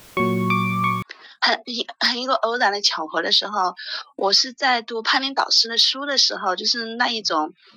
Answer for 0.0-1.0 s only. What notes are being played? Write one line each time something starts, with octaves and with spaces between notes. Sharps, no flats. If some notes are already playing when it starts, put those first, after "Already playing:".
A#2 F#3 C#6
D6
C#6